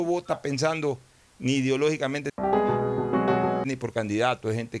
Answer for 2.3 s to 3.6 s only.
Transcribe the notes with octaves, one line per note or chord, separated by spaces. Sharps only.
C2
G4
G#3 B3 G#4
B2
G#3
B2
F#3 G#3 F#4
B2 F#3 F#4
B2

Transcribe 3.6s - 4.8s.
ni por candidato, es gente